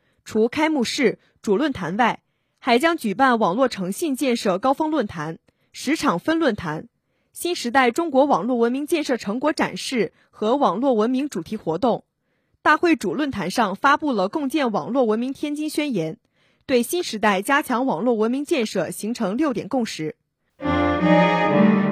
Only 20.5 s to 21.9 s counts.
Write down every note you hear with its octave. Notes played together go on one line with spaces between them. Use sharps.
F2 C4 D4 F4
F3 F#3 D#4 G#4 D5
D3 D#3 G3 A3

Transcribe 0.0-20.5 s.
除开幕式主论坛外，还将举办网络诚信建设高峰论坛、十场分论坛。新时代中国网络文明建设成果展示和网络文明主题活动。大会主论坛上发布了共建网络文明天津宣言，对新时代加强网络文明建设形成六点共识。